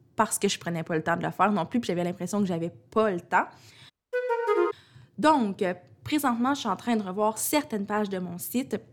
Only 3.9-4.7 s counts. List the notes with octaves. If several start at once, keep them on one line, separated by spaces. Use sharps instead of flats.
B4
A#4
G#4
F4